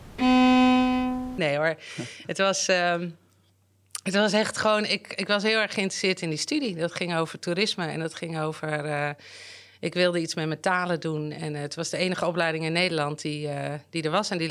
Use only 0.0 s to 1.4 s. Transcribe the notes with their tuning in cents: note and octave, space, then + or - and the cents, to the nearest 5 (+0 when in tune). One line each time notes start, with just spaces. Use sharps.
B3 +45